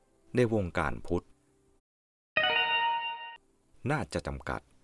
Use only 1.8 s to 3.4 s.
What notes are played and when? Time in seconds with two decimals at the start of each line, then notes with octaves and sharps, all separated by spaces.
2.37 D#5
2.43 F#5
2.50 A#4
2.56 A#5